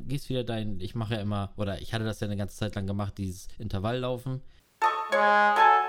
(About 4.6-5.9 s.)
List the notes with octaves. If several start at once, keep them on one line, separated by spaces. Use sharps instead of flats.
A4 D#5 C#6
G#3 C#5
F#3 A4 G#5 A5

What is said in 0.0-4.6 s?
gehst wieder dein, ich mache ja immer, oder ich hatte das ja eine ganze Zeit lang gemacht, dieses Intervalllaufen.